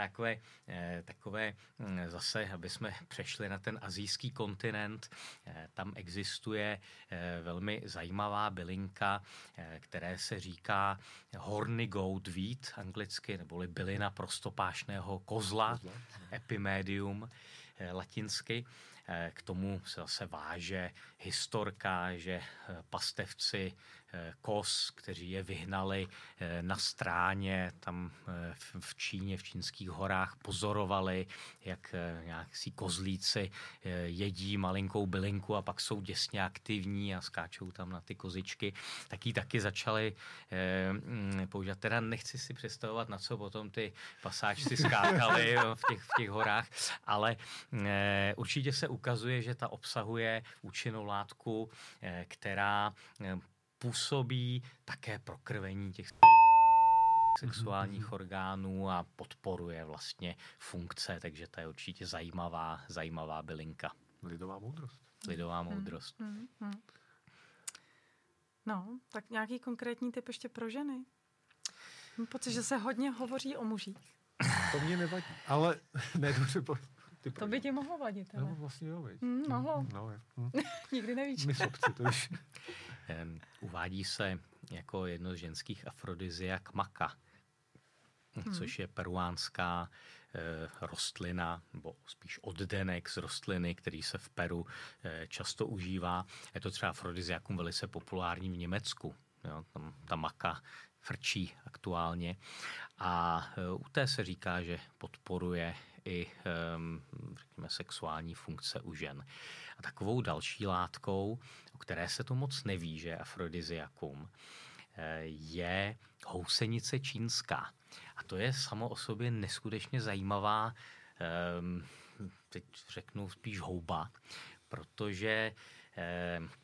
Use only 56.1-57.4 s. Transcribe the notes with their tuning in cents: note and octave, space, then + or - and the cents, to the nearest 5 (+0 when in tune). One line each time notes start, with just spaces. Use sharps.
A5 +40